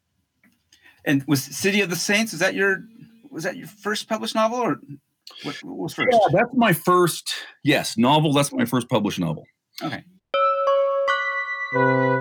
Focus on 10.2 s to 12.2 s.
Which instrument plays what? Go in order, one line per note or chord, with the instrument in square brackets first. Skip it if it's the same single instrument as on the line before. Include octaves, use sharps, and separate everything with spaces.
[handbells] C#5 [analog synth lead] E6
[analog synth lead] C#5 [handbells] C#6
[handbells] C#6 D6 F#6 [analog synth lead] B6
[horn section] C3 B4